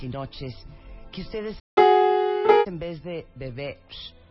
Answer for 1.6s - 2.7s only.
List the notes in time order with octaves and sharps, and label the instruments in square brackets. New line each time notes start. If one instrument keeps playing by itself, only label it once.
[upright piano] F#4 G#4
A4
G#4 A#4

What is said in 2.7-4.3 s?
en vez de beber,